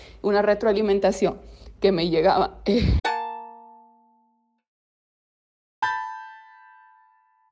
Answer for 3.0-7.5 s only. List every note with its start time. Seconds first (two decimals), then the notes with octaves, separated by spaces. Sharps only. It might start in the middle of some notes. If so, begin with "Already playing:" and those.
3.05 A#3 F#5 G#5 A5
5.82 A5 B5 G6 A6